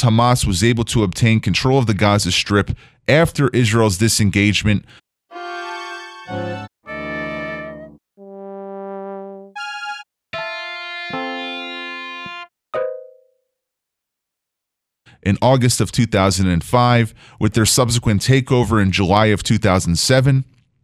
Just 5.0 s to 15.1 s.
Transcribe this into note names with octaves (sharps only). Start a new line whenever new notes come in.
F4 G4 A5 C#6 G6
G#2 F3 C#4 F#5 A5 E6
D2 E3 A4 D5 D#5
G3
G#5 F6
F4 E5 A5
C4 A4
B4 C5 D#5 D#6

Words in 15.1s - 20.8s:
in August of 2005, with their subsequent takeover in July of 2007,